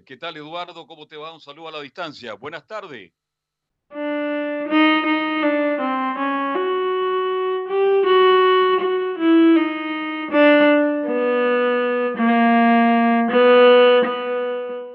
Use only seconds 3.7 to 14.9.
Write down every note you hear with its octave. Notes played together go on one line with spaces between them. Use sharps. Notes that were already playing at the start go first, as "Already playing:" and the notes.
D4
D#4
D#4
D4
C4
C#4
F#4
G4
F#4
F#4
E4
D#4
D4
B3
A#3
B3
B3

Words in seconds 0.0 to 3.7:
¿Qué tal, Eduardo? ¿Cómo te va? Un saludo a la distancia. Buenas tardes.